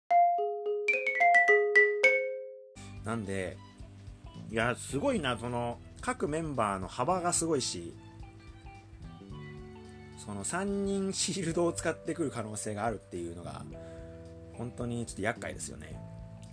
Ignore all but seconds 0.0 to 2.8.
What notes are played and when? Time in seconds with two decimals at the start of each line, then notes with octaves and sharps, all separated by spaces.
0.11 F5
0.38 G#4
0.66 G#4
0.88 D7
0.93 C5 D#7
1.07 C#7
1.15 B6
1.20 F5 C7
1.35 B6
1.48 G#4 B6
1.76 G#4 B6
2.03 C5 C#7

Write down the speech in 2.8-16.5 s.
なんで、いや、すごいな、その、各メンバーの幅がすごいし、その3人シールドを使ってくる可能性があるっていうのが、本当にちょっと厄介ですよね。